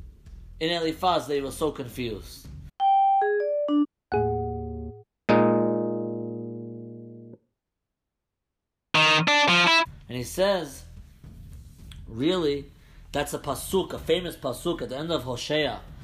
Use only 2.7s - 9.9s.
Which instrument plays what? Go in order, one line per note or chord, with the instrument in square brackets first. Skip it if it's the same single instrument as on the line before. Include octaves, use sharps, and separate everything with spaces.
[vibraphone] G5
G#4
D5
D4
[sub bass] D#2 [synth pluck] A2 G#4 F#5
[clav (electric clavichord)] A#2 G#3 D#4
[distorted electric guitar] D#3
D4
F3
E4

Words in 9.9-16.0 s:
And he says, really, that's a pasuk, a famous pasuk at the end of Hosea.